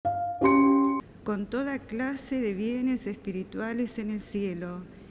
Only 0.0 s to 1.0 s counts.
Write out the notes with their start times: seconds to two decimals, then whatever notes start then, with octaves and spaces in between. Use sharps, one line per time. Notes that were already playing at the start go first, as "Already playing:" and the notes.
0.05 F5
0.41 C#4 G4 C6 C#7